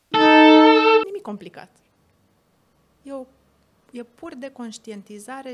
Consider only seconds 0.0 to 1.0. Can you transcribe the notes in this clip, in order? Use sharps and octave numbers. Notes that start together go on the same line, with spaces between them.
D#4 A4